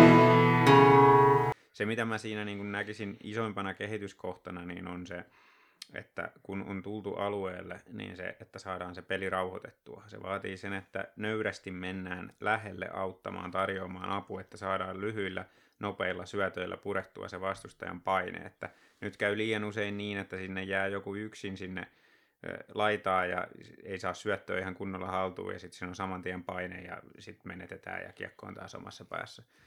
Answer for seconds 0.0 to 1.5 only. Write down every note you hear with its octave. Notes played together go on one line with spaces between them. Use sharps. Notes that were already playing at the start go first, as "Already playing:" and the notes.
Already playing: B2 E3 B3 E4 A4
C#3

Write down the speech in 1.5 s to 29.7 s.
se mitä mä siinä niin näkisin isoimpana kehityskohtana, niin on se, että kun on tultu alueelle, niin se, että saadaan se peli rauhoitettua. Se vaatii sen, että nöyrästi mennään lähelle auttamaan, tarjoamaan apua, että saadaan lyhyillä, nopeilla syötöillä purettua se vastustajan paine. Että nyt käy liian usein niin, että sinne jää joku yksin sinne laitaa ja ei saa syöttöä ihan kunnolla haltuun ja sitten siinä on saman tien paine ja sitten menetetään ja kiekko on taas omassa päässä.